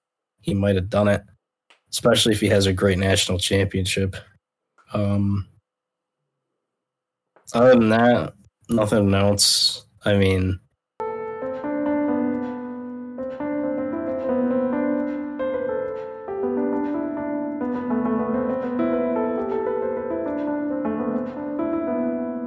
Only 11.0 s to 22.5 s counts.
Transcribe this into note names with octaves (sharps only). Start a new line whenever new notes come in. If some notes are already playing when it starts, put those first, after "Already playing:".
Already playing: A4 B4
C4
D4
D4
B3
C4
D4
C4
C4
E4
C4
C4
B3
C4
D4
C5
B4
A4
G4
B3
D4
D4
E4
D4
B3
B3
A3
A3
B3
C4
C4
B3
E4
B4
A4
G4
A4
B4
C5
B4
E4
D4
D4
C4
A3
B3
C4
D4
E4
E4
B3